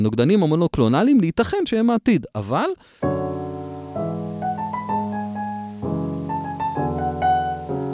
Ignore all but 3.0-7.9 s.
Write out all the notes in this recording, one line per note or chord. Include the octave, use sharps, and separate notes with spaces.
F#2 D3 F#3 C#5
G#2 E3 G#3 E5
F#5
A5
B5
G#2 G#3 A5
G#5
G#5
F#2 C#3 E3 G#3
A5
G#5
A5
E2 D3 F#3 G#5
F#5
F#5
C#3 F#3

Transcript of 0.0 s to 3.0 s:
הנוגדנים המונוקלונליים, להיתכן שהם העתיד, אבל